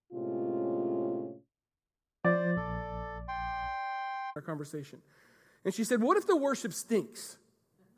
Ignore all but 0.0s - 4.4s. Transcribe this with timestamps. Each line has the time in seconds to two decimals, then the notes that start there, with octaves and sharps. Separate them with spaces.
0.13 A2 C3 G#3 C#4 F4
2.25 F3 C5 D5
2.57 A#1 A4
3.28 G5 C6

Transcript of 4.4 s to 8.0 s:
our conversation. And she said, What if the worship stinks?